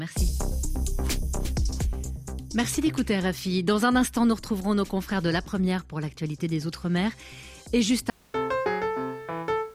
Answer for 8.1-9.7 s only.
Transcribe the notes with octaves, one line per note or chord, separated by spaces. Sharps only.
C3 A4
C5
F#3 G#4
A4
C3
E3
A4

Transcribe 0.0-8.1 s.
Merci. Merci d'écouter RFI. Dans un instant, nous retrouverons nos confrères de la première pour l'actualité des Outre-mer. Et juste